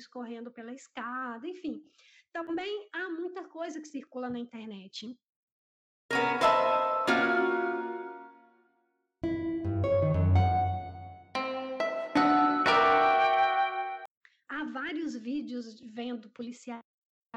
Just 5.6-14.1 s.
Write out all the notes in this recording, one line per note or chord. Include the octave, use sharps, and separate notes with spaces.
B3 C#4 A#4
B4 C5 D#5 E5 F#5 A5
A#3 C#4 F4 F#4
E4
G2
C#5
D#3
F#2
F#5
C4
E5
B3 D4 F#4 F#5 E6
F#4 A#4 B4 D5 E5 G5 D6